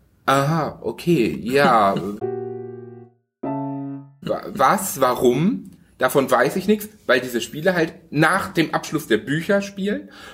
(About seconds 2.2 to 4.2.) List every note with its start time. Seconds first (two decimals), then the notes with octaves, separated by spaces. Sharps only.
2.21 A#2 F#4 G4
3.43 C#3 E5 A5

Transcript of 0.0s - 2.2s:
Aha, okay, ja.